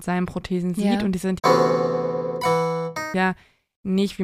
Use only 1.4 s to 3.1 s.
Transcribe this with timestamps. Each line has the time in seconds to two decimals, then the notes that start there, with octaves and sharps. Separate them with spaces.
1.44 D2 C3 E3 B3 C#4
2.41 E3 F#5 B5
2.96 D#4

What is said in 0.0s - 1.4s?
seinen Prothesen sieht. Ja. Und die sind